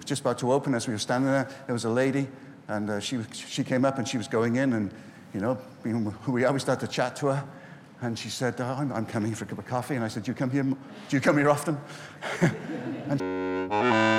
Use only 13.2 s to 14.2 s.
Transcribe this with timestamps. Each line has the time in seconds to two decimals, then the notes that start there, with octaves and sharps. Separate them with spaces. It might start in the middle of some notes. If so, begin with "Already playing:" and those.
Already playing: F#2
13.70 G#2
13.81 B2
13.91 A2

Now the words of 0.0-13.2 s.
just about to open. As we were standing there, there was a lady, and uh, she, she came up and she was going in. And, you know, we are, we started to chat to her. And she said, oh, I'm, I'm coming for a cup of coffee. And I said, do you come here, do you come here often? and